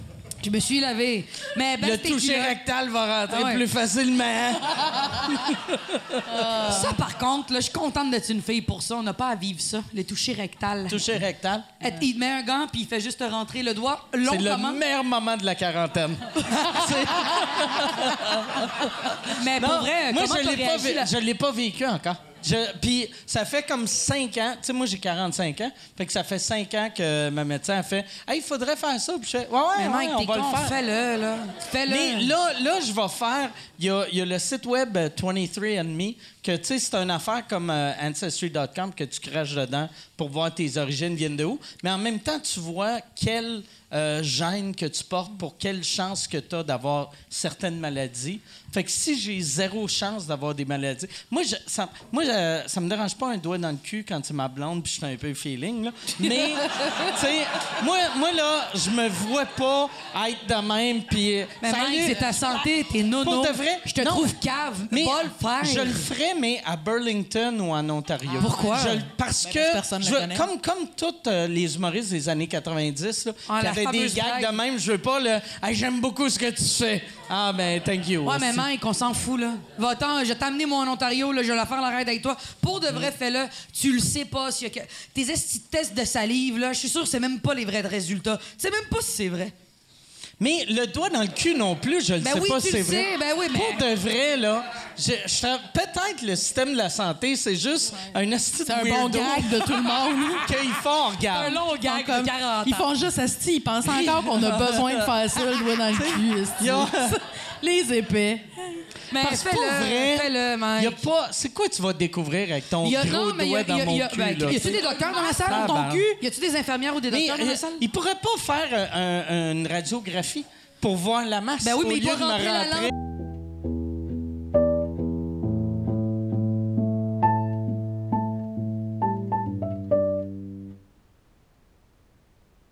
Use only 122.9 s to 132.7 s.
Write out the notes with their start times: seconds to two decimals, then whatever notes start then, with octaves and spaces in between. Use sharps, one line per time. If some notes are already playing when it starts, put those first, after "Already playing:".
Already playing: E2 G5
123.19 E3
123.64 E2
124.09 E2
124.54 E2 D5
124.98 E2
125.43 A2
125.87 A2
126.32 A2
126.77 A3
127.23 A2 A5
127.68 A3
128.12 A3 A5
128.57 A2
129.02 G3 A5
129.32 A5
129.46 G2
129.62 E5
129.91 G2 D5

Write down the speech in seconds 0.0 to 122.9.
Je me suis lavé. Mais ben, le toucher culottes. rectal va rentrer Ah ouais. plus facilement. Ça, par contre, là, je suis contente d'être une fille pour ça. On n'a pas à vivre ça, les touchés rectales. toucher rectal. Il met un gant, puis il fait juste te rentrer le doigt long C'est le meilleur moment de la quarantaine. Mais pour Non, vrai, moi, je l'ai pas, je l'ai pas vécu encore. Je- Puis ça fait comme 5 ans. Tu sais, moi, j'ai 45 ans. Fait que ça fait 5 ans que ma médecin a fait Hey, il faudrait faire ça. Puis je fais Ouais, ouais, Mais ouais, Mike, on va con, le faire. fais-le, là. Fais-le. Mais là, là, je vais faire. Il y a, y a le site web euh, 23andMe, que tu sais, c'est une affaire comme euh, Ancestry.com que tu craches dedans pour voir tes origines viennent de où. Mais en même temps, tu vois quel euh, gène que tu portes pour quelle chance que tu as d'avoir certaines maladies. Fait que si j'ai zéro chance d'avoir des maladies. Moi, je, ça, moi je- ça me dérange pas un doigt dans le cul quand c'est ma blonde puis je suis un peu feeling, là. Mais, tu sais, moi, moi, là, je me vois pas être de même puis. Mais c'est ta santé, t'es nono. Pour de vrai? Je te Non. trouve cave. mais pas le faire. Je le ferais, mais à Burlington ou en Ontario. Pourquoi? Je le- parce Ben, que, parce que je veux- comme, comme tous euh, les humoristes des années 90, là, Ah, qui la avaient des gags blague. de même, je veux pas le Hey, j'aime beaucoup ce que tu fais. Ah, ben, thank you. Ouais, mais. Mike, on s'en fout, là. Va-t'en, je vais t'amener moi en Ontario, là, je vais la faire la raide avec toi. Pour de Mm. vrai, fais-le. Tu le sais pas. s'il y a que... Tes tests de salive, là, je suis sûr que c'est même pas les vrais résultats. Tu sais même pas si c'est vrai. Mais le doigt dans le cul non plus, je le Ben sais oui, pas si c'est vrai. sais, ben oui, mais- Pour de vrai, là, je, je serais- peut-être le système de la santé, c'est juste un esti de C'est un bon gag de tout le monde. qu'ils font, regarde. Un long gag Comme- de 40 ans. Ils font juste asti, ils pensent encore qu'on a besoin de faire ça, le doigt dans le cul. Les épais. Mais Parce que pour fais-le, vrai, fais-le, y a pas. C'est quoi tu vas découvrir avec ton Il y a- gros non, mais il y a, doigt y a- dans y mon cul? ben, là, y a-tu des docteurs dans la salle, dans ton cul? Y a-tu des infirmières ou des docteurs dans la euh, salle? il pourrait pas faire euh, un- une radiographie pour voir la masse. Ben oui, au mais il lieu doit de me rentrer la rentrer.